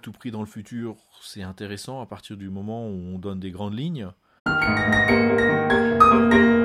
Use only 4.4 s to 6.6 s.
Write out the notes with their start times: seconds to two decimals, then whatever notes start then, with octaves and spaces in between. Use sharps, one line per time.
4.46 D#3 F6
4.62 C#7
4.67 G#2
4.77 A#6
4.87 G#2
4.92 A#6
5.08 A#3 C#7
5.29 A#3
5.38 A#6
5.49 D#3
5.70 A#3 G#6
5.90 F1
6.00 D#6
6.11 A#3
6.31 A#3 A#6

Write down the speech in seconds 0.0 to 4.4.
tout prix dans le futur, c'est intéressant à partir du moment où on donne des grandes lignes,